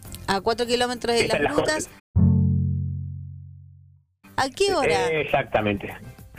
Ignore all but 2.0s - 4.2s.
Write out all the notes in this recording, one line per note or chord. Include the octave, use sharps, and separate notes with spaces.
F#2 C#3 F#3 A3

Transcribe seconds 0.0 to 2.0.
a 4 kilómetros de Está las rutas.